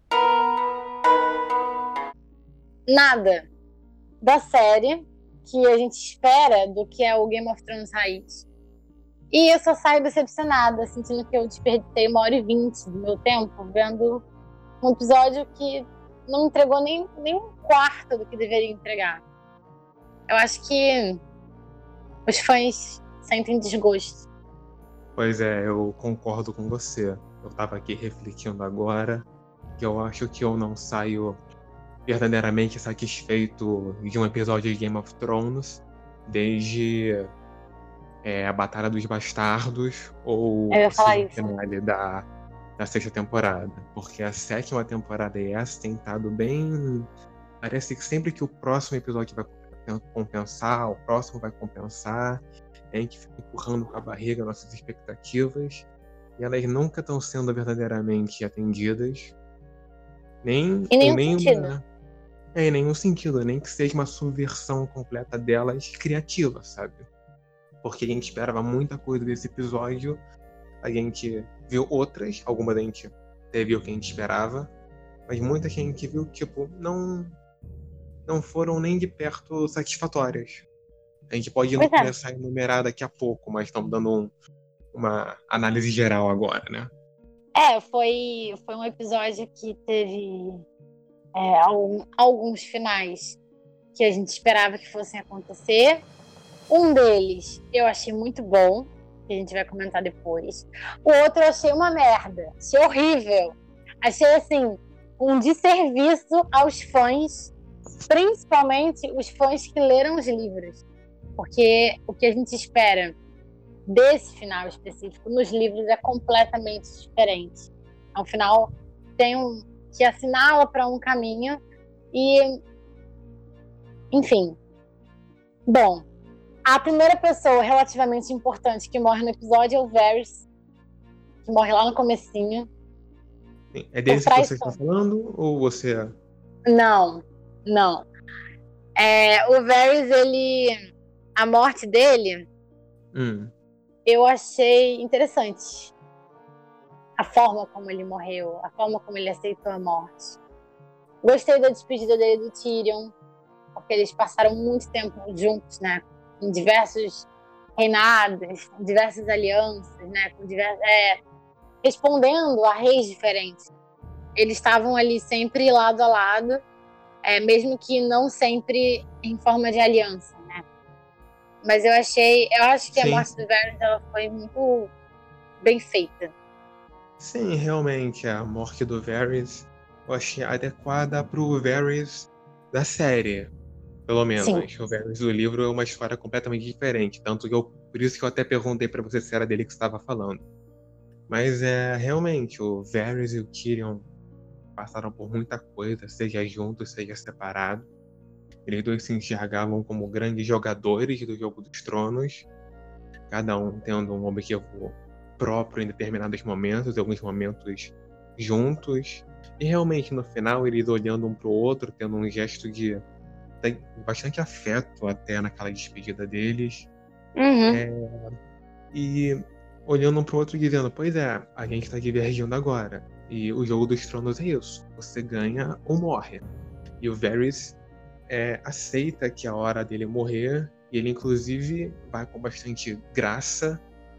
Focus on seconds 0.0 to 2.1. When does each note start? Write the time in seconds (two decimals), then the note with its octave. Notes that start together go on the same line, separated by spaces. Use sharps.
0.11 B3 A#4
0.57 B3
1.04 D#3 B4
1.50 B3
1.96 C#3